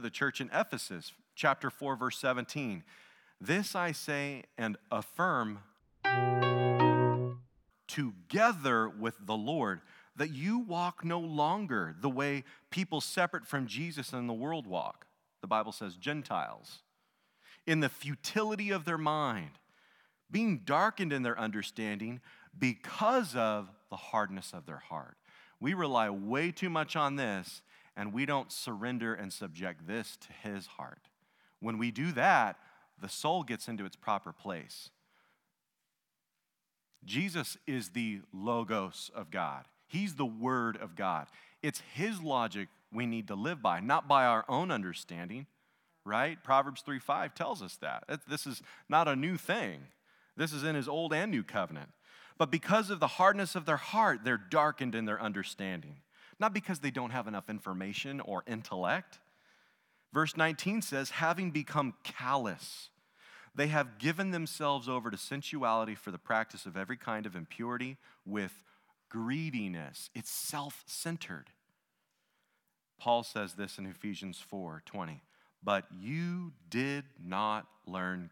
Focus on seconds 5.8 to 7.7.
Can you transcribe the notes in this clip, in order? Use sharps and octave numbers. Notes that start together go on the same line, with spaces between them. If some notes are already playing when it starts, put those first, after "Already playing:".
B2 G4
C#5
D#4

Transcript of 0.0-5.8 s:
the church in Ephesus, chapter 4, verse 17. This I say and affirm